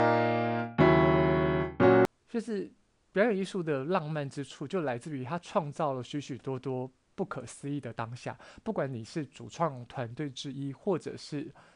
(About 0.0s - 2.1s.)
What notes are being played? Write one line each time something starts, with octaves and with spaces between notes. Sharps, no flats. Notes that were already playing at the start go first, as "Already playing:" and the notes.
Already playing: A#2 A#3 D#4
D#2 C#3 F#3 C#4 E4
A#2 F#3 C#4 F#4